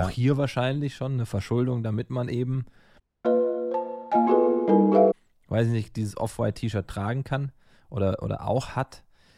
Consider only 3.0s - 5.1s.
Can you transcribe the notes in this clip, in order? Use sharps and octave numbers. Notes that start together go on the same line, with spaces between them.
A#3 F4 B4 D#5
C5 A5
A#3 F4 D#5 G#5
B3 F4 F#4 G#4 A4 B4
G3 D#4 E4 A4 A#4 G#5
G4 A4 B4 E5 F5